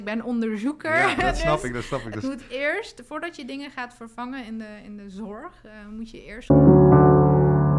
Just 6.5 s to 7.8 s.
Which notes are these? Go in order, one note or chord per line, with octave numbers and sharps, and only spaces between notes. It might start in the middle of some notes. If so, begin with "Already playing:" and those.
Already playing: D2 D3 C#4
F#3
D3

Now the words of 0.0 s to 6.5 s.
ben onderzoeker. Ja, dat snap dus ik, dat snap ik. Het Dat moet eerst, voordat je dingen gaat vervangen in de, in de zorg, eh, moet je eerst